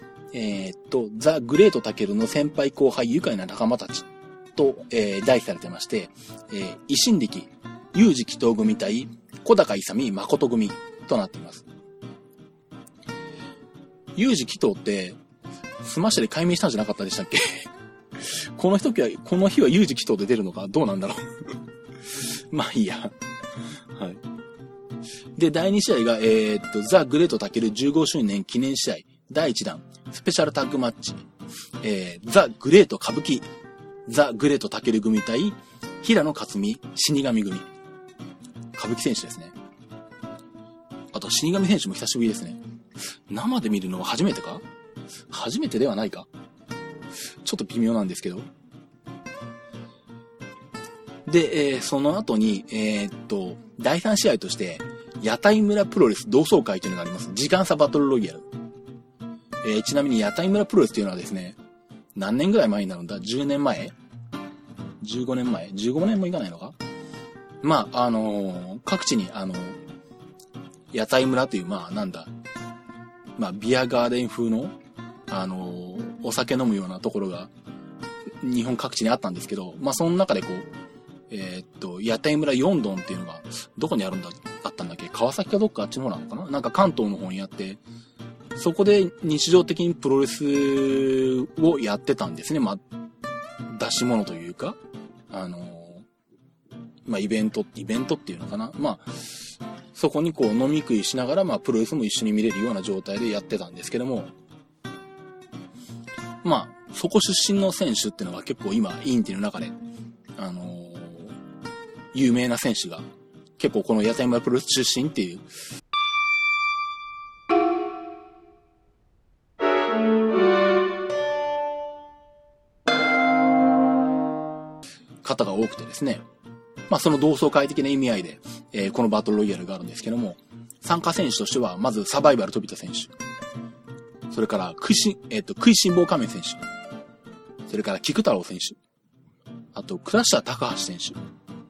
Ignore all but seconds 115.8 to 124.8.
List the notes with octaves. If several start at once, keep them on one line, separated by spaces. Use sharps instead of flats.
D6
E4 F4 G#4 F5 F#5
D4 F#4 G#4 A#4 C#5 E5
A3
G3 F4 F#4 D5
D4
D#3 C4 F5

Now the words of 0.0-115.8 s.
えー、っと、ザ・グレート・タケルの先輩後輩愉快な仲間たちと、えー、題されてまして、えー、維新力、有事祈祷組対小高勇誠組となっています。有事祈祷って、スマッシュで解明したんじゃなかったでしたっけ？この人は、この日は有事祈祷で出るのか？どうなんだろう？まあいいや。はい。で、第2試合が、えー、っと、ザ・グレート・タケル15周年記念試合、第1弾、スペシャルタッグマッチ、えー、ザ・グレート歌舞伎、ザ・グレート・タケル組対、平野克美、死神組。歌舞伎選手ですね。あと、死神選手も久しぶりですね。生で見るのは初めてか？初めてではないか？ちょっと微妙なんですけど。で、えー、その後に、えー、っと、第3試合として、屋台村プロレス同窓会というのがあります。時間差バトルロイヤル。えー、ちなみに屋台村プロレスというのはですね、何年ぐらい前になるんだ ?10 年前 ?15 年前 ?15 年もいかないのか？まあ、あのー、各地に、あのー、屋台村という、まあ、なんだ、まあ、ビアガーデン風の、あのー、お酒飲むようなところが、日本各地にあったんですけど、まあ、その中でこう、えー、っと、屋台村4ドンっていうのが、どこにあるんだ、あったんだっけ？川崎かどっかあっちの方なのかな？なんか関東の方にあって、そこで日常的にプロレスをやってたんですね。まあ、出し物というか、あのまあ、イベント、イベントっていうのかな？まあ、そこにこう飲み食いしながら、まあ、プロレスも一緒に見れるような状態でやってたんですけども、まあ、そこ出身の選手っていうのが結構今、インティの中で、あのー、有名な選手が、結構この屋台村プロレス出身っていう